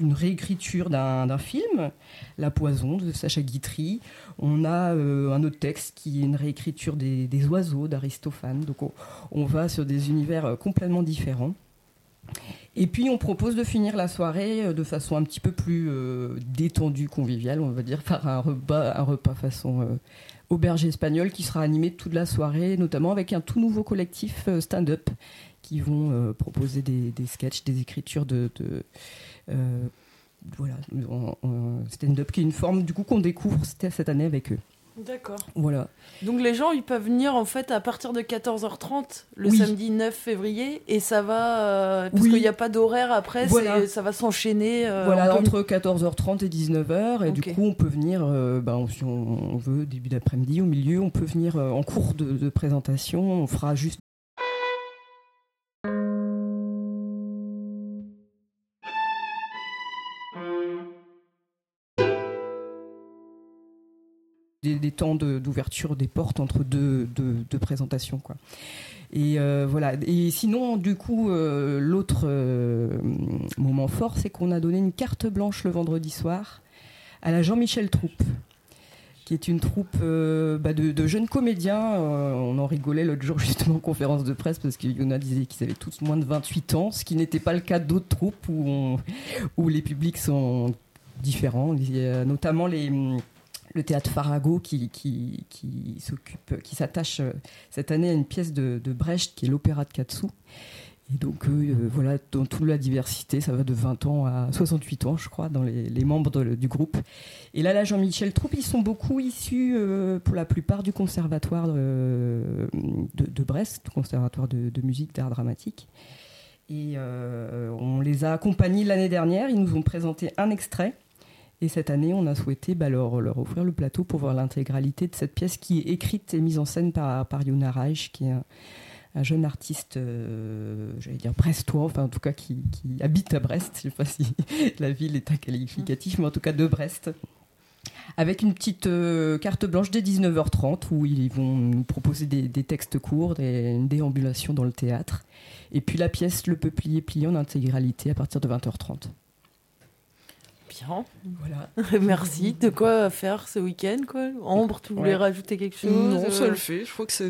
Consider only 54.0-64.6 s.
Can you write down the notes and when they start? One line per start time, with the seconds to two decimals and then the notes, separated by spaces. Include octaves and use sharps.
54.39 B4
55.84 G#3 C5
58.86 A5
59.54 B5
60.33 F3
61.98 E4 G4 B4